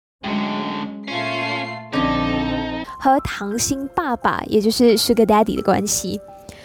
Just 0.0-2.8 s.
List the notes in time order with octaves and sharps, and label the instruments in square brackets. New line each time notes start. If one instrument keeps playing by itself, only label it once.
[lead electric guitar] A2 D3 [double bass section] F#3 G#3 C#4
[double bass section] A#2 [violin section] A3 F4 C7 [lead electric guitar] C#4
[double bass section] A#1 F3 C4 [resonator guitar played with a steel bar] D3 C#4 [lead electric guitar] D#4 [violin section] A4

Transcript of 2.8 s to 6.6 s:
和“糖心爸爸”（也就是 Sugar Daddy） 的关系。